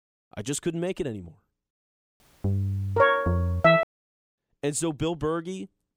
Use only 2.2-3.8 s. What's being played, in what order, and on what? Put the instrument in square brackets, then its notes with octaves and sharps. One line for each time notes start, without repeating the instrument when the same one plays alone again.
[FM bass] G2
[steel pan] A#4 C#5
[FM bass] F2
[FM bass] E3 [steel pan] E5